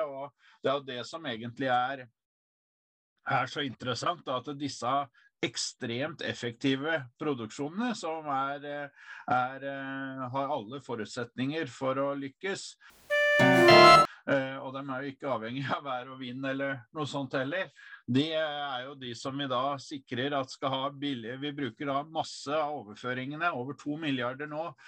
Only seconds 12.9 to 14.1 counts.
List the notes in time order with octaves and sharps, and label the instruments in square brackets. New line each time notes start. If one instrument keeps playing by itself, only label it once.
[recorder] D5
[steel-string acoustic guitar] C3 F#3
[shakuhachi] F4
[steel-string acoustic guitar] D2 D#3 G3 [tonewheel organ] E5 F5 C6
[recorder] E6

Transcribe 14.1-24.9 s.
Eh, og de er jo ikke avhengig av vær og vind eller noe sånt heller det er jo de som i dag sikrer at skal ha billige Vi bruker da masse av overføringene, over to milliarder nå,